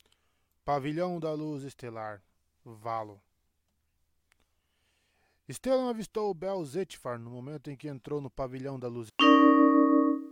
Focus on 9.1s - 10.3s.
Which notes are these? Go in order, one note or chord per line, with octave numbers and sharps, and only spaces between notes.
C#4 D#4 A#4 D5